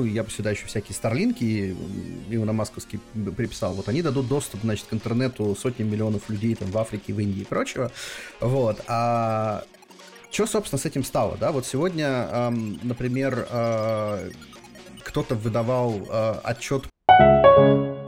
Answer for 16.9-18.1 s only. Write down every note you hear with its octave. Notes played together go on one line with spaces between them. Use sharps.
F#5
C#2 E5
C#5
C#3 G#3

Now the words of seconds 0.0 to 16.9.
я бы сюда еще всякие старлинки, на Масковский приписал, вот они дадут доступ, значит, к интернету сотням миллионов людей там в Африке, в Индии и прочего. Вот, а что, собственно, с этим стало, да? Вот сегодня, например, э, кто-то выдавал э, отчет